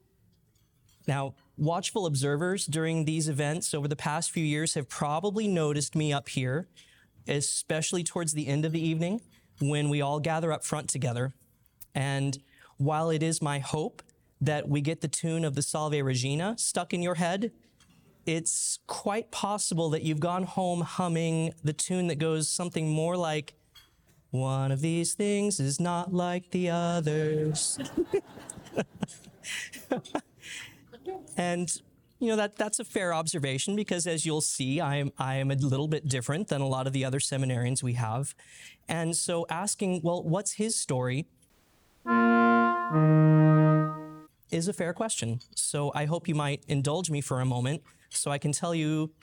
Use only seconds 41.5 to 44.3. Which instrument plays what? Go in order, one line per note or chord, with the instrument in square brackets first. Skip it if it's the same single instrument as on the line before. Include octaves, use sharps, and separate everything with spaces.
[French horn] A#3 [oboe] F4
[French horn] D#3 [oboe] D#4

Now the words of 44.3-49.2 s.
Is a fair question. So I hope you might indulge me for a moment so I can tell you